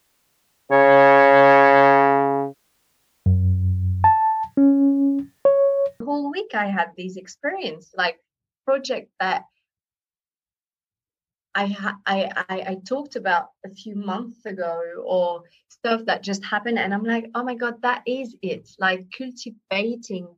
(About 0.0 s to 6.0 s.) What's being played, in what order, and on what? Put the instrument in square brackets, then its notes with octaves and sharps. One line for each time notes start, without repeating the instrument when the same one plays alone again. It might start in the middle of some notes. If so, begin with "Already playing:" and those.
[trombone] C#3 [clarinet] C#5
[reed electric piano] F#2
A5
C#4
C#5